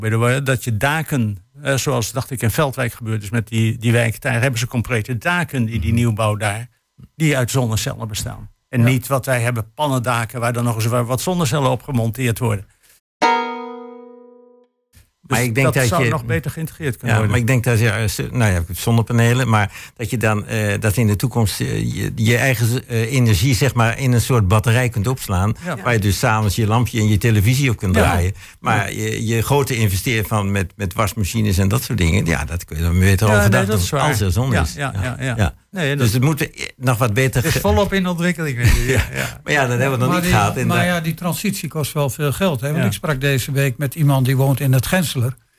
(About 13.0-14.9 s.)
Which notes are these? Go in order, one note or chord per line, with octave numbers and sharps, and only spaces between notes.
B3 G#4 A#4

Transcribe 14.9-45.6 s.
Maar Dus ik denk dat zou je- nog beter geïntegreerd kunnen Ja, worden. maar ik denk dat je, nou ja, zonnepanelen, maar dat je dan eh, dat in de toekomst eh, je, je eigen eh, energie zeg maar in een soort batterij kunt opslaan, Ja. waar je dus s'avonds je lampje en je televisie op kunt Ja. draaien. Maar je, je grote investeren van met, met wasmachines en dat soort dingen, ja, dat kun je dan beter overdag nee, als er zon is. ja, ja, ja. Nee, dat- dus het moet nog wat beter. Het is ge- volop in ontwikkeling. Ja, ja. Maar ja, dat hebben we nog maar niet die, gehad. En maar ja, die transitie kost wel veel geld. Hè? Want Ja. ik sprak deze week met iemand die woont in het Genseler.